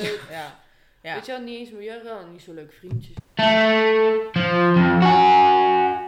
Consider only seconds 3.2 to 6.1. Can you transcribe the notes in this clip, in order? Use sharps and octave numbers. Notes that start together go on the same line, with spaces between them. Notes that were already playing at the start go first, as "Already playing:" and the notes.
A3
F3
F2
F#4 G#5